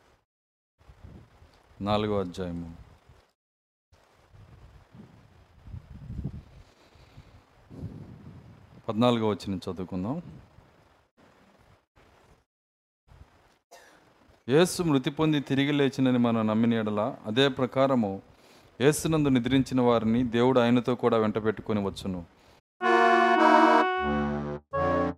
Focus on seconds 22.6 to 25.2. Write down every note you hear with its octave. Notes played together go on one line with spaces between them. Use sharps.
A#3 F4 F#4
A#3 D#4 E4
D2
F2 D3 C#5